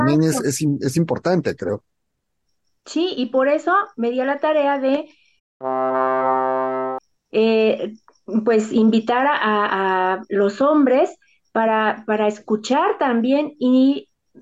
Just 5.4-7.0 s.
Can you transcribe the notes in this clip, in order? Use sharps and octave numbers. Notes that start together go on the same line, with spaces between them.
C3
C3
C3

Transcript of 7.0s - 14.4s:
eh, pues, invitar a, a los hombres para, para escuchar también y